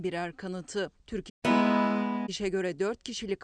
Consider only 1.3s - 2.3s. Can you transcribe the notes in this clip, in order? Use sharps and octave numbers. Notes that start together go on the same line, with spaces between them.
G#3 B3 D#4 E4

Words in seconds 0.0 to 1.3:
birer kanıtı. Türk